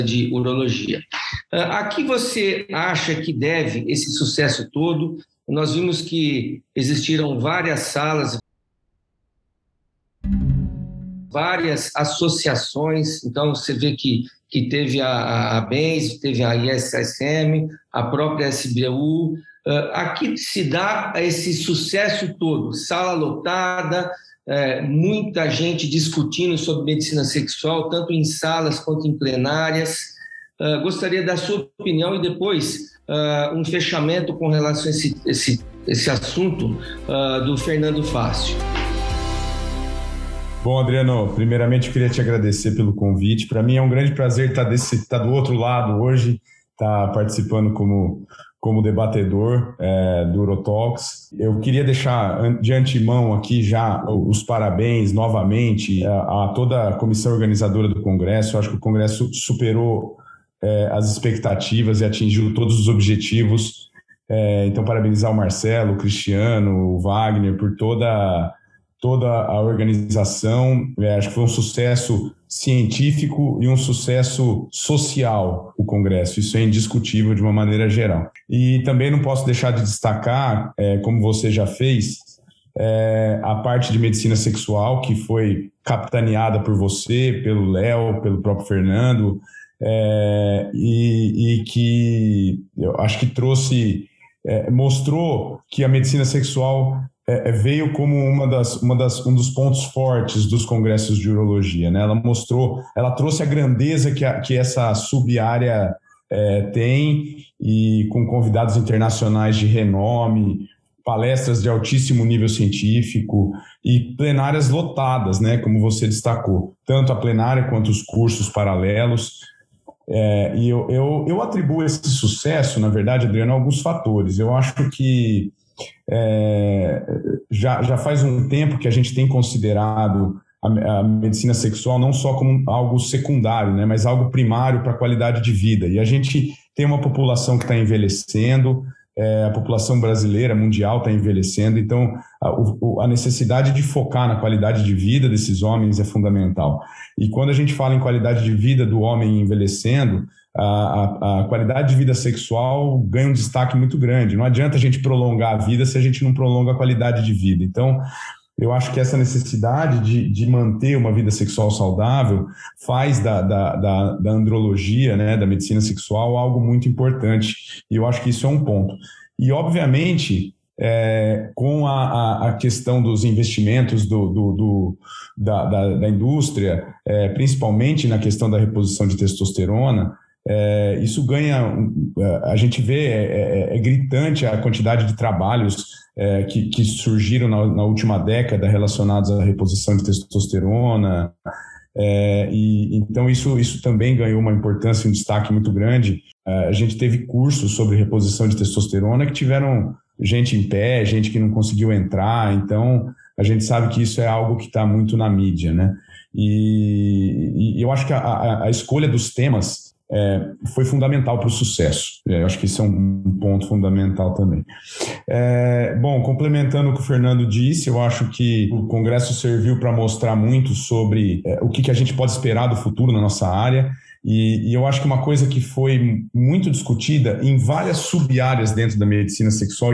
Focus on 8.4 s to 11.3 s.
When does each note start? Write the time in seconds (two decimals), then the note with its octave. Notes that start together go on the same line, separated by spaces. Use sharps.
10.24 G3
10.32 C4
10.41 C#3
10.49 F#3